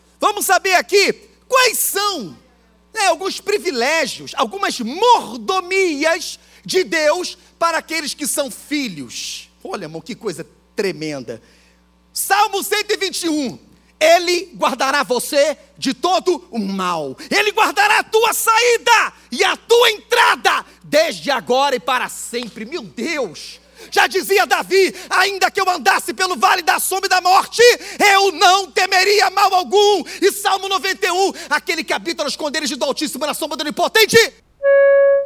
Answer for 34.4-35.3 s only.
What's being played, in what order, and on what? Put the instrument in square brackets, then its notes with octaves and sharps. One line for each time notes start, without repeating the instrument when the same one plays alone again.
[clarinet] C#5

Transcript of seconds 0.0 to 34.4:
Vamos saber aqui quais são né, alguns privilégios, algumas mordomias de Deus para aqueles que são filhos. Olha, irmão, que coisa tremenda. Salmo 121. Ele guardará você de todo o mal. Ele guardará a tua saída e a tua entrada, desde agora e para sempre. Meu Deus! Já dizia Davi: ainda que eu andasse pelo vale da sombra e da morte, eu não temeria mal algum. E Salmo 91: aquele que habita nos esconderijos do Altíssimo, na sombra do Onipotente,